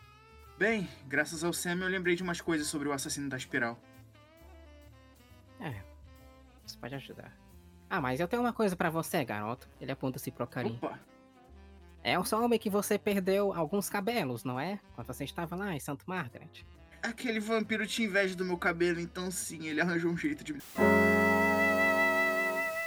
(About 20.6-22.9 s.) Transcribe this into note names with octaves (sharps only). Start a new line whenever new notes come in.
F#2 G#3 C#4 E5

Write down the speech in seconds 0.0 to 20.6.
Bem, graças ao Sam eu lembrei de umas coisas sobre o assassino da espiral. É. Isso pode ajudar. Ah, mas eu tenho uma coisa pra você, garoto. Ele aponta-se pro Ocarina. Opa, É o soube que você perdeu alguns cabelos, não é? Quando você estava lá em Santo Margaret. aquele vampiro tinha inveja do meu cabelo, então sim, ele arranjou um jeito de me